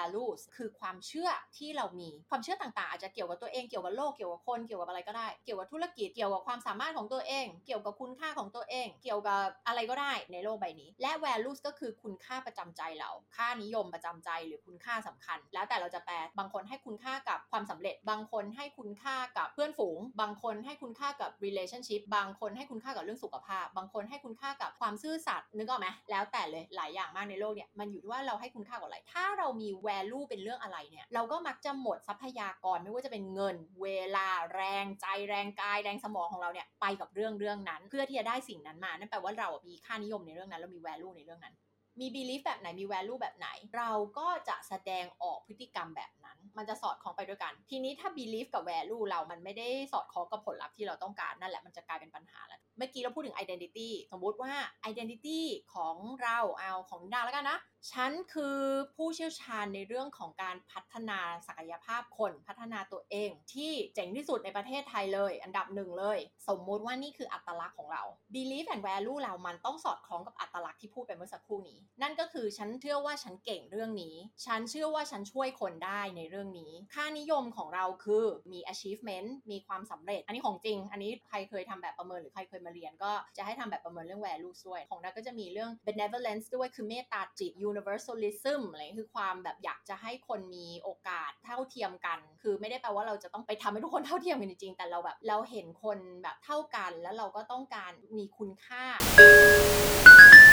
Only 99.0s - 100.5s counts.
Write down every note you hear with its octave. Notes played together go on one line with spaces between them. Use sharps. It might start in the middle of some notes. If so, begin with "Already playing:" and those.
G#4 D5 G#6
F#6
G#6
A6